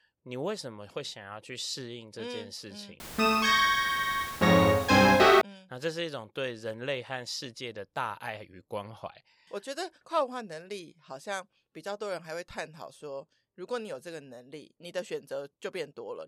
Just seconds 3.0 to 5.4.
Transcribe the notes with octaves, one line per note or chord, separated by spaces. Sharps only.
A3 D#6 E7
C#6 G6 G#6 A#6
F2 G#2 C#5 A#6
B1 G2 C4 C5 G#5
A3 F#4 G4 D#5 E5